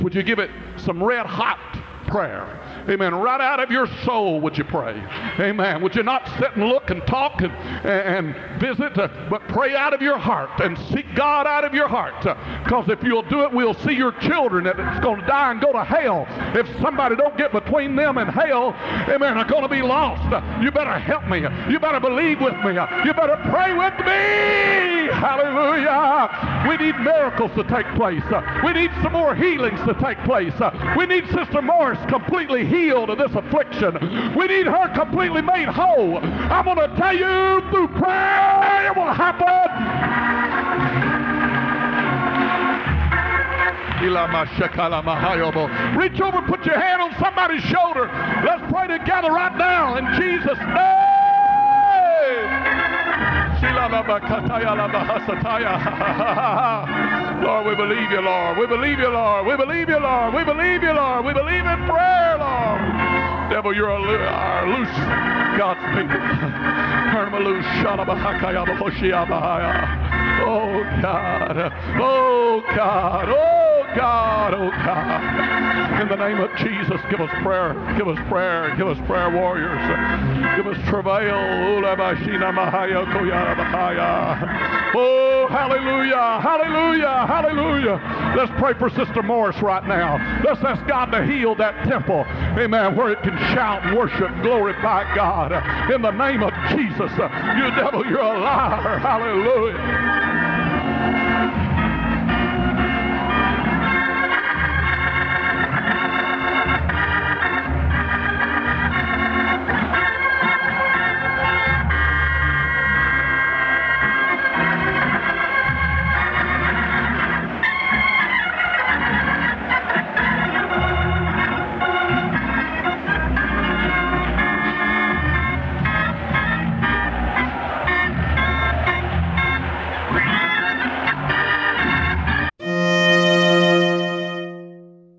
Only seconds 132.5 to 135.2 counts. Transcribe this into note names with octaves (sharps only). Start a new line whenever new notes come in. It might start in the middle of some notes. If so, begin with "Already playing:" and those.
F3 D#5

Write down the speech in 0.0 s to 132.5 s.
Would you give it some red hot prayer? Amen. Right out of your soul, would you pray? Amen. Would you not sit and look and talk and, and visit, uh, but pray out of your heart and seek God out of your heart? Because uh, if you'll do it, we'll see your children that it's going to die and go to hell. If somebody don't get between them and hell, amen, are going to be lost. Uh, you better help me. You better believe with me. You better pray with me. Hallelujah. We need miracles to take place. We need some more healings to take place. We need Sister Morris completely healed healed of this affliction. We need her completely made whole. I'm going to tell you through prayer it will happen. Reach over, put your hand on somebody's shoulder. Let's pray together right now in Jesus' name. Lord, we believe you, Lord. We believe you, Lord. We believe you, Lord. We believe you, Lord. We believe in prayer, Lord. Devil, you're a, our loose God's people. Turn them loose. Oh, God. Oh, God. Oh, God. Oh, God, In the name of Jesus, give us prayer. Give us prayer. Give us prayer warriors. Give us travail. Oh, hallelujah. Hallelujah. Hallelujah. Let's pray for Sister Morris right now. Let's ask God to heal that temple. Amen. Where it can shout and worship, glorify God. In the name of Jesus. You devil, you're a liar. Hallelujah.